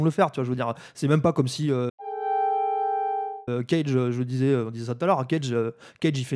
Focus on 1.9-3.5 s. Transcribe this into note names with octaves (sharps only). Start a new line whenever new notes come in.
G#4 A4 G5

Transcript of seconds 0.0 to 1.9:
le faire tu vois je veux dire c'est même pas comme si